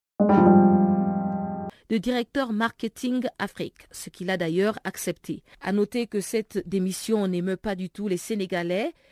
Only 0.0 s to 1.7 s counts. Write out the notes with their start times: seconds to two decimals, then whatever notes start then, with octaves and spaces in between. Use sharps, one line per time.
0.20 G#3
0.29 G3
0.37 F3
0.46 G3